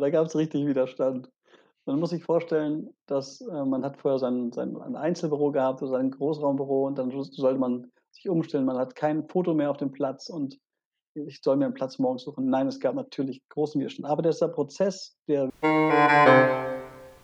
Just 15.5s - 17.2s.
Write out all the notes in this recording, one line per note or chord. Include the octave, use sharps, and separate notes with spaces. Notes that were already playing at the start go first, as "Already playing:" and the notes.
D#3
D3
D3
C3